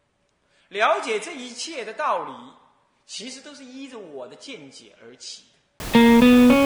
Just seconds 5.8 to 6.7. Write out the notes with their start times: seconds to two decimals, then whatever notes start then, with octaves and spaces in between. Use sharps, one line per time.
5.95 A#3
6.22 B3
6.50 C#4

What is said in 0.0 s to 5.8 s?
了解这一切的道理，其实都是依着我的见解而起的，